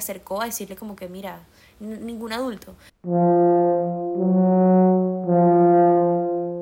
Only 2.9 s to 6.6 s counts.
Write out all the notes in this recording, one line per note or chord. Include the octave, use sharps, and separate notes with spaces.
F3
F#3
F3